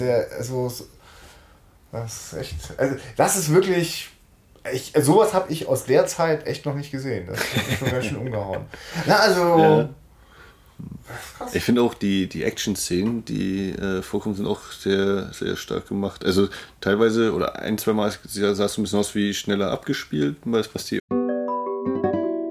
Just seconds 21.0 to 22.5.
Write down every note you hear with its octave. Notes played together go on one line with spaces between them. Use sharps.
B3 G4
D5
B5
G4
C4 G4
E4
F#4 D5
E4
F#4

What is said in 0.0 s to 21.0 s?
der, also das ist echt, also das ist wirklich ich, sowas habe ich aus der Zeit echt noch nicht gesehen. Das hat mich schon ganz schön umgehauen. Na, also. Ja. Ich finde auch die, die Action-Szenen, die äh, vorkommen, sind auch sehr, sehr stark gemacht. Also teilweise oder ein, zwei Mal sah es ein bisschen aus wie schneller abgespielt, was die,